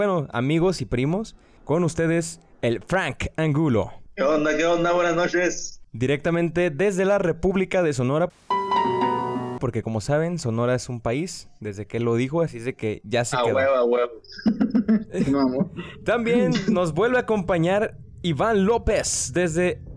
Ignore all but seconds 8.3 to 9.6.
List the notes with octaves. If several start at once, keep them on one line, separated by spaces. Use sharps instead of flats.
G3 B5
G3 B5
A#5
B2
B3 A#5
B2
B2